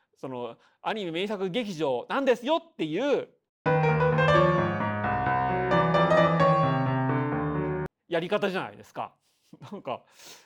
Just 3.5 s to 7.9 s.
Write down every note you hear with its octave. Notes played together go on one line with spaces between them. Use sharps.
D#3 B4
A#4
D#2
B4
D#2
C5
D5
F3 C#5
G#2
G#2
C2
C2
F#3
E3 D5
F2 D5
D#5
E3 D5
D#3 C#5
C3
C3
D3
D#2
F#3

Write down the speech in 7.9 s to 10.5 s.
やり方じゃないですか。なんか